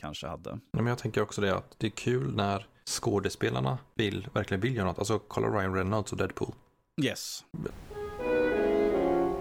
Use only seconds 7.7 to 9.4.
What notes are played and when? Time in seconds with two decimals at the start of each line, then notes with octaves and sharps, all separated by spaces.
7.91 G#4
8.19 D#2 B2 D#4 B4
8.52 G#3 A#3 C#4 E4 G#4
8.91 F3 F#3 C#4 F4 G4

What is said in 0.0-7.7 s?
kanske hade. Ja, men jag tänker också det att det är kul när skådespelarna vill, verkligen vill göra något. Alltså kolla Ryan Reynolds och Deadpool. Yes.